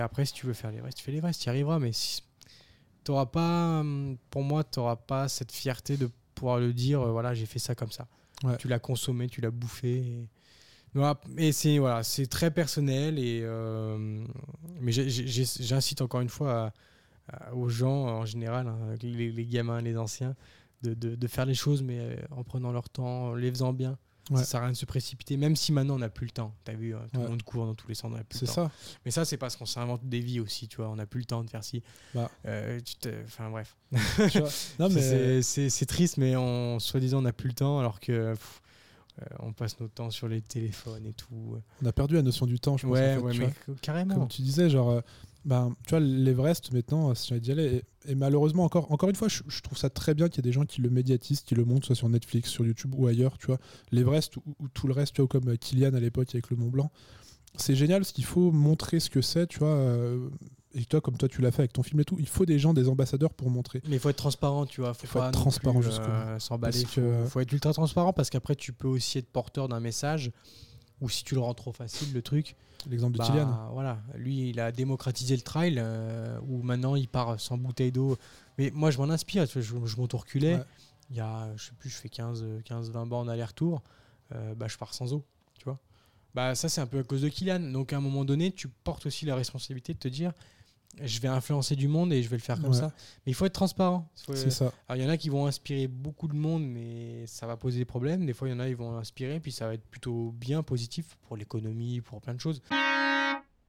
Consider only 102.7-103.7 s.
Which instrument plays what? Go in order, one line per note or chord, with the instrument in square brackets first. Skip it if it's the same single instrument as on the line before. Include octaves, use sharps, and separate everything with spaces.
[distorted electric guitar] C#4 [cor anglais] D#4